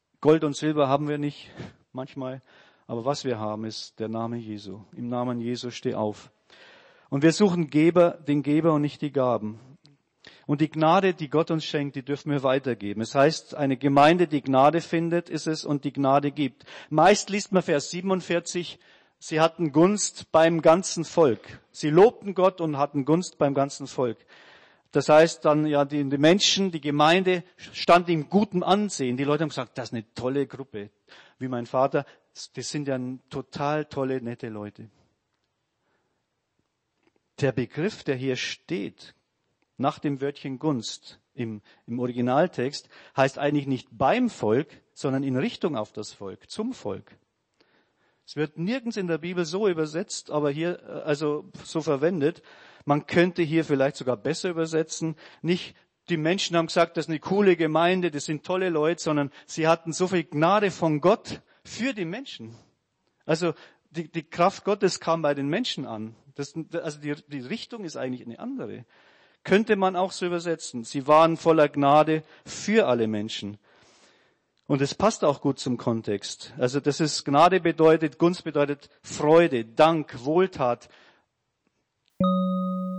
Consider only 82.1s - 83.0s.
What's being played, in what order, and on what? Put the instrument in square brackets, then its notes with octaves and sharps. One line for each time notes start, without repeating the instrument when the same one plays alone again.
[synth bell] F#3 D#6